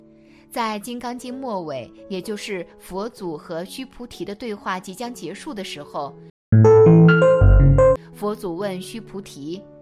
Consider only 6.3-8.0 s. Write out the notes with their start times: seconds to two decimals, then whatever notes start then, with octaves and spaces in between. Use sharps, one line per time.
6.52 A2
6.64 A4
6.86 E3
7.08 F6
7.22 C5
7.41 G1
7.60 C#3
7.78 C5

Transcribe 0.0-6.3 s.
在《金刚经》末尾，也就是佛祖和须菩提的对话即将结束的时候，